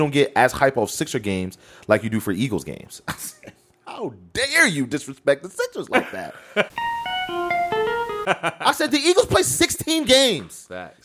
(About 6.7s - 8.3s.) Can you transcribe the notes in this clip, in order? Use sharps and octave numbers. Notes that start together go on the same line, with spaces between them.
A#5
F#5
F4
F5
A4
A#4
G#4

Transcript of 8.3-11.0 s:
I said the Eagles play 16 games. Facts.